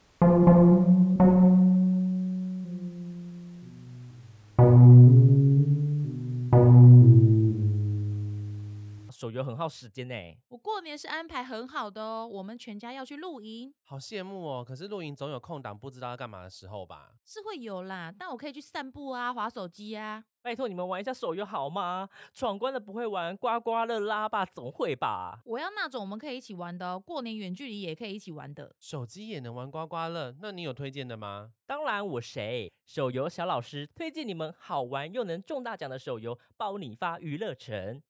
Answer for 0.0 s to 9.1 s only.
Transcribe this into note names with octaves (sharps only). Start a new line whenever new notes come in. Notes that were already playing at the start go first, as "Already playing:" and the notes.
F3
F3
F#3
F#3
F3
B2
G#2
B2
C#3
D3
B2
B2
A2
G#2